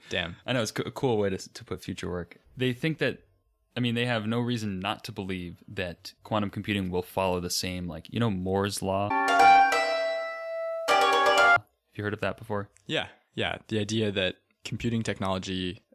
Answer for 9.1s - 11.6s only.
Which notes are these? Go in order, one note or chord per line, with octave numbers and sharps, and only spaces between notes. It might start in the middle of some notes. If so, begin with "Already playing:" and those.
Already playing: C#4 G4 A5
F5
G5
E5
C#4 G4 D5
C#5
C#5
D5
F5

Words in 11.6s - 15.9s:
Have you heard of that before? Yeah. Yeah. The idea that computing technology,